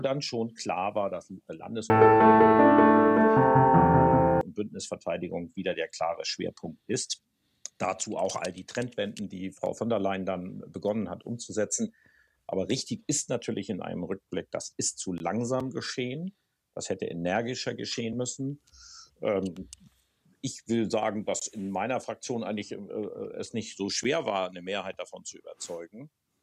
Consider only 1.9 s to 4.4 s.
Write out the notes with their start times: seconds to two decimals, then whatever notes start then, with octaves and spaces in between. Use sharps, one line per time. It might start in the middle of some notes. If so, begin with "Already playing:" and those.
Already playing: A2 A4
2.01 A4
2.20 A3
2.40 A3
2.59 D4
2.78 A3
2.97 A4
3.17 A3
3.36 C3
3.55 C3
3.74 E2
3.94 C3
4.12 C3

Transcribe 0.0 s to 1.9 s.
dann schon klar war, dass Landes-